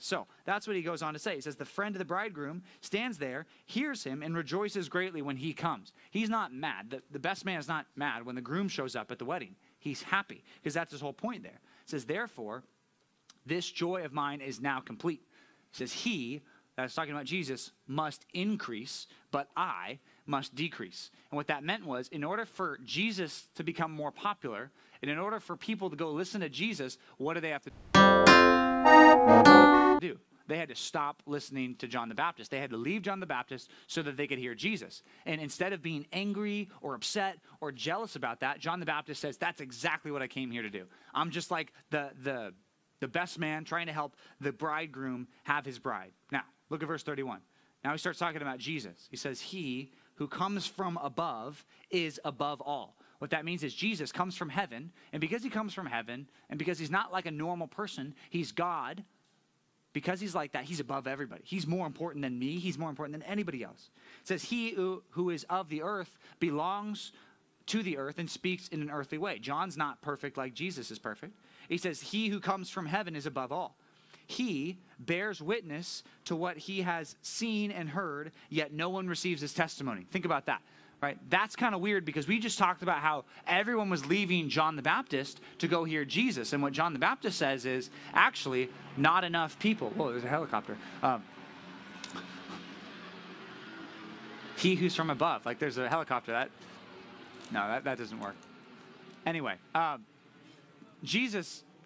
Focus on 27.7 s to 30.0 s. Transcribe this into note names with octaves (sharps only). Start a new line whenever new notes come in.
F2 G3
C4 F4
B3 D#4 G#5 A#5
A2 A#3 D#4
G#2 F#3 D4
F#4